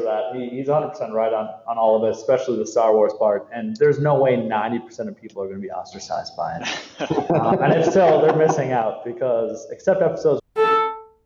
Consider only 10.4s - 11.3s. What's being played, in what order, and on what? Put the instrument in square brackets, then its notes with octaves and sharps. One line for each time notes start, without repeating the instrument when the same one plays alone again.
[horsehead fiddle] A4